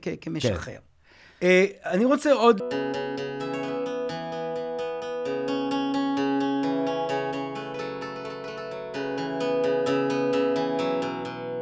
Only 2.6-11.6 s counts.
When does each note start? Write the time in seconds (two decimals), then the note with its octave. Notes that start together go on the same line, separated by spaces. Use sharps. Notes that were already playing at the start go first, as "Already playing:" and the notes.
Already playing: F#3 B3 B4 E5
2.71 C#3
2.94 C#3
3.17 C#3
3.40 E3 E5
3.53 C#5
3.63 B3 E5
3.86 B3
4.09 E3
4.32 B3
4.56 E3
4.79 B3
5.02 B3
5.25 C#3
5.48 C#4
5.71 C#4
5.94 C#4
6.17 C#3
6.40 C#4
6.63 E3
6.87 C#4
7.09 C#3 C#5
7.33 C#3 C#5
7.55 A3 B4
7.74 F#3 A4 B4
8.01 A3 A4
8.16 B4
8.25 A3
8.30 A4
8.44 A3 B4
8.57 A4
8.71 F#3
8.94 C#3 B4
9.18 E3
9.40 B3
9.64 C#3
9.86 C#3 E5
10.10 B3
10.33 C#3 E5
10.56 E3
10.79 F#3 E5
11.02 B2
11.25 B2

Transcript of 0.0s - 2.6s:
כמשחרר. כן. Uh, אני רוצה עוד